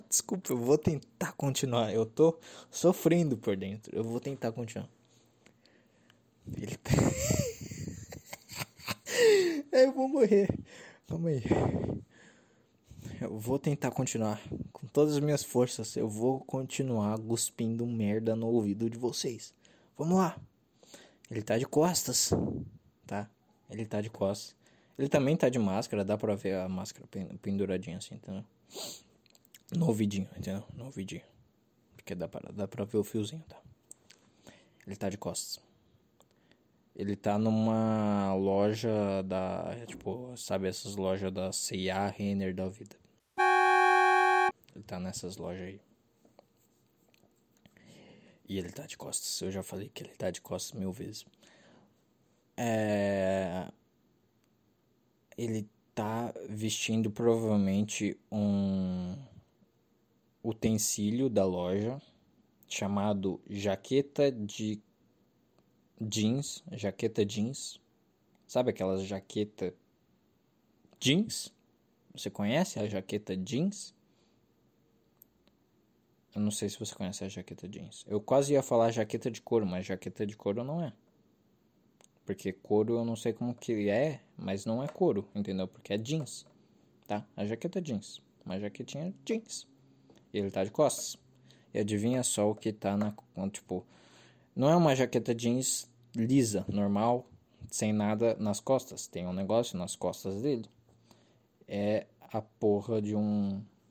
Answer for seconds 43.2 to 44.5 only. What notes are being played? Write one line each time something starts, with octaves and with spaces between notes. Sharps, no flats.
F#4 G5 G#5